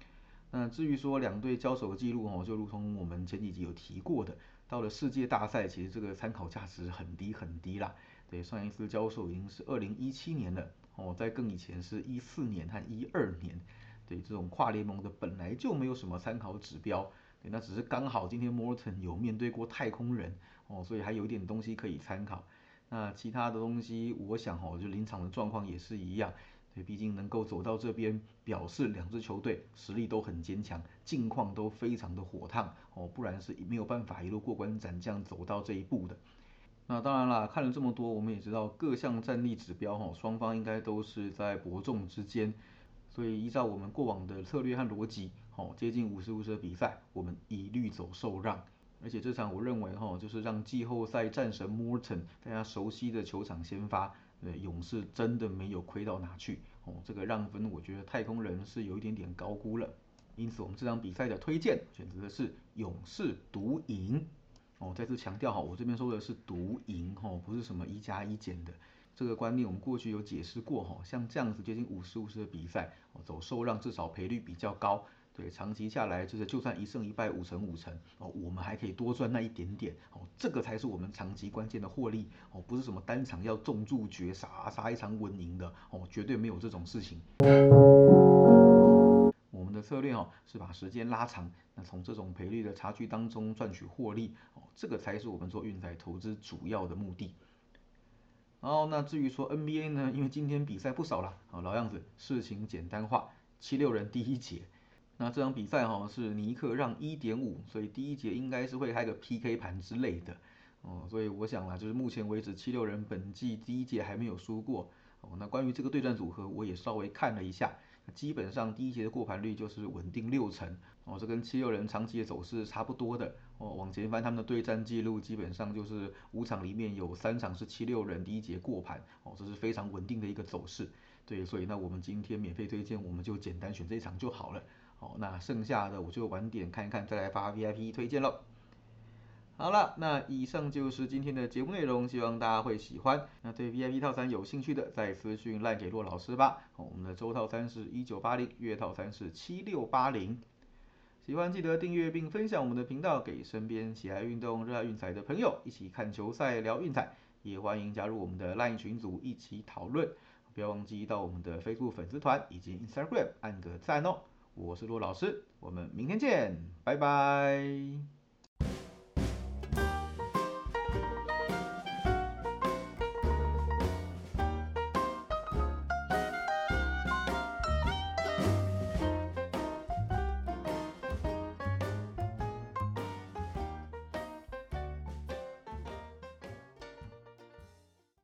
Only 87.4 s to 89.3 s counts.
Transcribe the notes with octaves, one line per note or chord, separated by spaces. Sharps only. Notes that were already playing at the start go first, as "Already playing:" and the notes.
Already playing: C#3
C#3
F#3
A#3
A#3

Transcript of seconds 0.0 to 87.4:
那至于说两队交手的记录哦，就如同我们前几集有提过的，到了世界大赛，其实这个参考价值很低很低啦。对，上一次交手已经是二零一七年了哦，在更以前是一四年和一二年。对这种跨联盟的本来就没有什么参考指标，对，那只是刚好今天 Morton 有面对过太空人 哦，所以还有一点东西可以参考。那其他的东西，我想哦，就临场的状况也是一样，对，毕竟能够走到这边，表示两支球队实力都很坚强，境况都非常的火烫哦，不然是没有办法一路过关斩将走到这一步的。那当然啦，看了这么多，我们也知道各项战力指标哈，双方应该都是在伯仲之间。所以依照我们过往的策略和逻辑，哦，接近五十五的比赛，我们一律走受让。而且这场我认为哈，就是让季后赛战神 Morton 大家熟悉的球场先发，呃，勇士真的没有亏到哪去。哦，这个让分我觉得太空人是有一点点高估了。因此我们这场比赛的推荐选择的是勇士独赢。哦，再次强调哈，我这边说的是独赢哈，不是什么一加一减的。这个观念我们过去有解释过哈，像这样子接近五十五十的比赛，哦走受让至少赔率比较高，对，长期下来就是就算一胜一败五成五成，哦我们还可以多赚那一点点，哦这个才是我们长期关键的获利，哦不是什么单场要重注绝杀杀一场稳赢的，哦绝对没有这种事情，